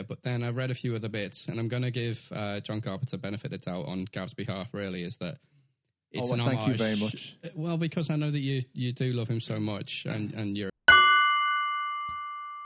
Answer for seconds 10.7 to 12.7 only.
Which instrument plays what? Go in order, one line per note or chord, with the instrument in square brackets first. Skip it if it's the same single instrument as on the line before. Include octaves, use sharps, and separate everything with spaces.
[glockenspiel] D6 C7 F#7 [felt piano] F#6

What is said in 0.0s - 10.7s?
But then I've read a few other bits, and I'm going to give uh, John Carpenter benefit of doubt on Gav's behalf. Really, is that it's Oh, an well, thank you homage. very much. Well, because I know that you you do love him so much, and and you're